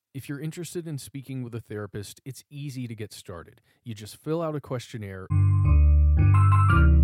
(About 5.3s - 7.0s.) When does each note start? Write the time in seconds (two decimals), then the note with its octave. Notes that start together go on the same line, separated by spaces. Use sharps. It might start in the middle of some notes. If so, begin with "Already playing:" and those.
Already playing: G2 D3 C6
5.64 D2 D3
6.17 G2 D3
6.34 C6 E6
6.52 C6 E6
6.69 D2 C3 E3 D6 F6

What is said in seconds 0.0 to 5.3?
If you're interested in speaking with a therapist, it's easy to get started. You just fill out a questionnaire,